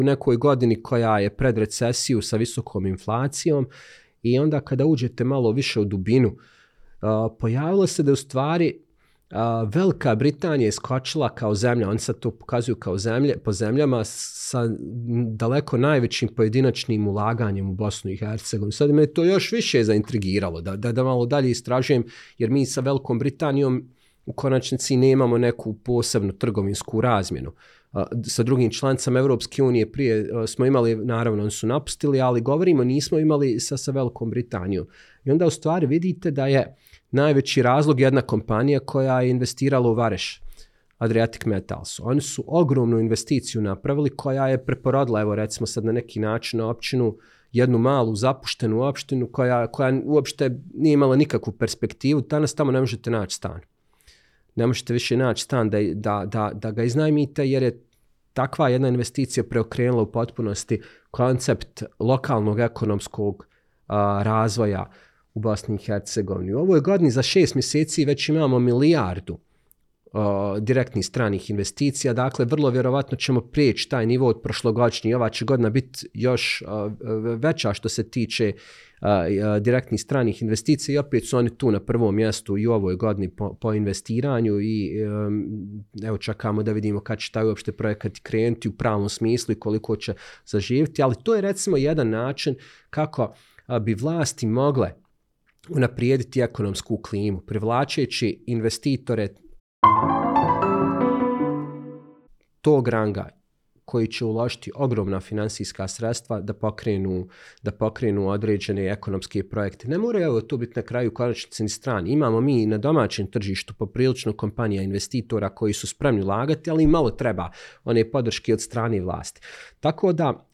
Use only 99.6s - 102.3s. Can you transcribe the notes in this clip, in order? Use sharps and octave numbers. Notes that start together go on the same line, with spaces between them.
A2 C6
A5
A1
G5
B3 F5
A5
A1
B5
G3 E6
A1
B3
B3
D3